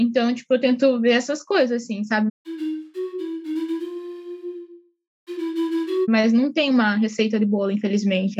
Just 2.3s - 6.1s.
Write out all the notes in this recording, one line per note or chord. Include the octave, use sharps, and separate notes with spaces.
E4
D#4
F#4
E4
D#4
E4
E4
F4
F4
E4
E4
E4
F#4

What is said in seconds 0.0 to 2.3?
Então, tipo, eu tento ver essas coisas, assim, sabe?